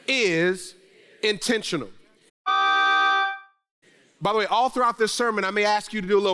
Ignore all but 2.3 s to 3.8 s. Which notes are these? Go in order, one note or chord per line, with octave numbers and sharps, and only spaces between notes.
G5 D6 D#6